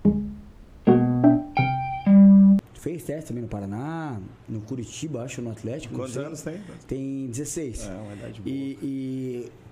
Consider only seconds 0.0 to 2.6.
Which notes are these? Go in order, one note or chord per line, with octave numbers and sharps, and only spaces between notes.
G1 D2 G#3
B2 G#3 A#3 F#4
D4 E5 G5
C3 G5 F6 C#7
G3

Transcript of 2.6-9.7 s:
Fez teste também no Paraná, no Curitiba, acho, no Atlético. Quantos anos tem? Tem 16. É, uma idade boa. E, e